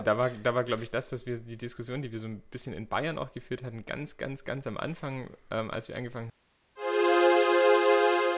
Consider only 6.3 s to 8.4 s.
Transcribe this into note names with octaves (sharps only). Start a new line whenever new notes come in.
F4 G#4 C5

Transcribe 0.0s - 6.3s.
da war, da war glaube ich, das, was wir, die Diskussion, die wir so ein bisschen in Bayern auch geführt hatten, ganz, ganz, ganz am Anfang, ähm, als wir angefangen